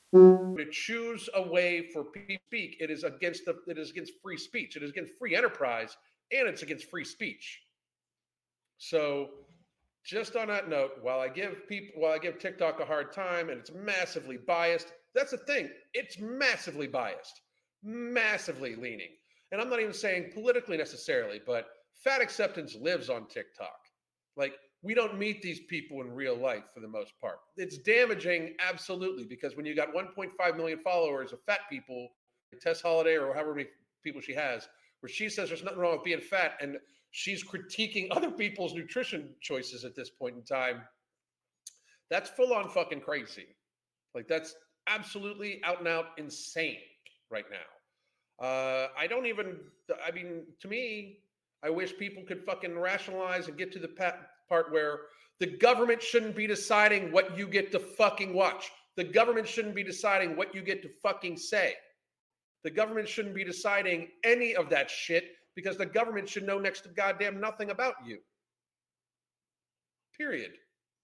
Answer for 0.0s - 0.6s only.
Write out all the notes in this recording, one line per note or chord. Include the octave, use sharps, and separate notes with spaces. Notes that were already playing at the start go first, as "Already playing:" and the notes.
F#3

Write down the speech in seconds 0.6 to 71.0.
to choose a way for people to speak. It is against the it is against free speech. It is against free enterprise, and it's against free speech. So, just on that note, while I give people while I give TikTok a hard time and it's massively biased, that's the thing. It's massively biased, massively leaning. And I'm not even saying politically necessarily, but fat acceptance lives on TikTok. Like we don't meet these people in real life for the most part. It's damaging, absolutely, because when you got 1.5 million followers of fat people, Tess Holliday or however many people she has, where she says there's nothing wrong with being fat, and she's critiquing other people's nutrition choices at this point in time. That's full on fucking crazy. Like that's absolutely out and out insane right now. Uh, I don't even. I mean, to me, I wish people could fucking rationalize and get to the part where the government shouldn't be deciding what you get to fucking watch. The government shouldn't be deciding what you get to fucking say. The government shouldn't be deciding any of that shit because the government should know next to goddamn nothing about you. Period.